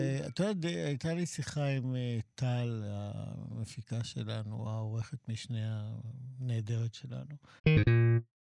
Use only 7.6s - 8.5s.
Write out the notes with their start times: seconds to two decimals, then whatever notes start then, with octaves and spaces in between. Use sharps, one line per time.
7.66 D#3
7.76 G#2
7.87 A#2